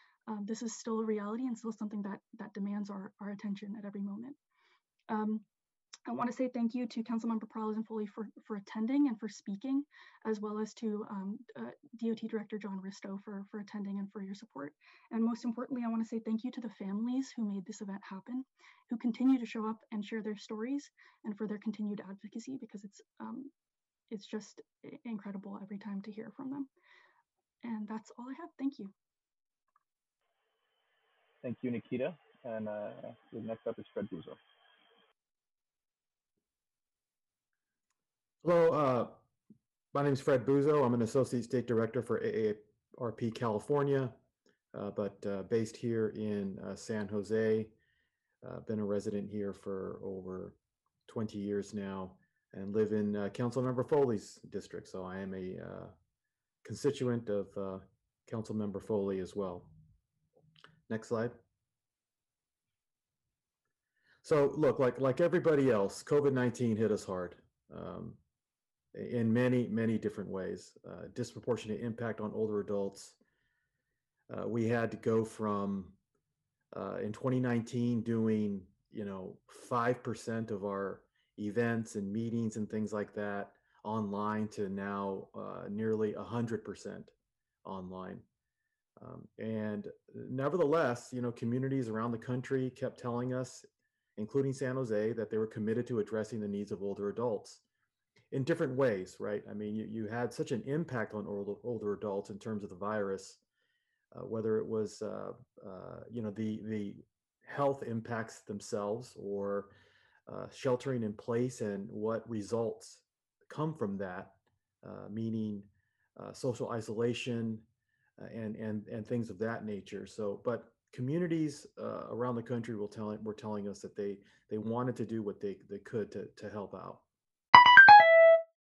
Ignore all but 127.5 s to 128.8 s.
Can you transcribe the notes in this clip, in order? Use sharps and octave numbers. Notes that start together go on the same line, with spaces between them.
B5
B5
G6
G#5
E5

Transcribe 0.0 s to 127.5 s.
Um, this is still a reality and still something that that demands our, our attention at every moment. Um, I want to say thank you to Councilmember Peralez and Foley for, for attending and for speaking, as well as to um, uh, DOT Director John Ristow for, for attending and for your support. And most importantly, I want to say thank you to the families who made this event happen, who continue to show up and share their stories, and for their continued advocacy because it's um, it's just incredible every time to hear from them. And that's all I have. Thank you. Thank you, Nikita. And uh, next up is Fred Buzo. Hello, uh, my name is Fred Buzo. I'm an Associate State Director for AARP California, uh, but uh, based here in uh, San Jose. Uh, been a resident here for over 20 years now and live in uh, Councilmember Foley's district. So I am a constituent of Councilmember Foley as well. Next slide. So look, like like everybody else, COVID-19 hit us hard. Um, in many, many different ways. Uh, disproportionate impact on older adults. Uh, we had to go from uh, in 2019 doing, you know, 5% of our events and meetings and things like that online to now uh, nearly 100% online. Um, and nevertheless, you know, communities around the country kept telling us, including San Jose, that they were committed to addressing the needs of older adults in different ways, right? I mean, you, you had such an impact on older, older adults in terms of the virus, uh, whether it was, uh, uh, you know, the, the health impacts themselves or uh, sheltering in place and what results come from that, uh, meaning uh, social isolation and, and, and things of that nature. So, but communities around the country will tell, were telling us that they, they wanted to do what they, they could to, to help out.